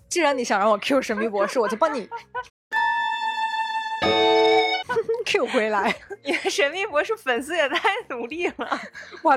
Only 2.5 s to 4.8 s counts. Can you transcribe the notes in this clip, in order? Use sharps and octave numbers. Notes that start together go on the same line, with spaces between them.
A5 A#5 A6
E4 A4 C#5 F#5 D#6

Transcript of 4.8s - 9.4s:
Q 回来。你的神秘博士粉丝也太努力了，哇！